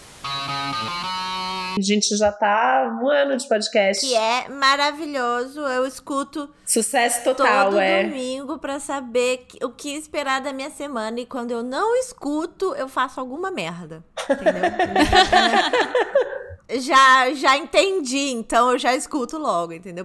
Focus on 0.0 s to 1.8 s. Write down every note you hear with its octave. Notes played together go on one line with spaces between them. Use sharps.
C#3
C#3
A2
F3
F#3